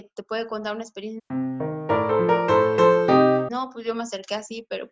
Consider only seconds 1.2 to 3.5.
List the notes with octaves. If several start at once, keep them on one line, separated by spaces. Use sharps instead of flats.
C3
D#3
A2 A#4 D5
A4 C5
F3
A#4 D5
A2 A4 C5
F3 A4 C5
C3 D#4 G4